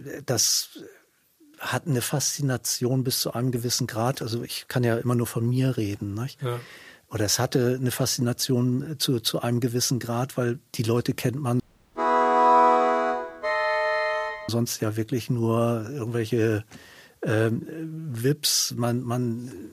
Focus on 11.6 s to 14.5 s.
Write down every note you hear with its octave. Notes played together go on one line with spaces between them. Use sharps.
B3 E4 F#4 G#4
A4 D#5 C6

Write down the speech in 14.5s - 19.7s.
sonst ja wirklich nur irgendwelche ähm, Vips, man, man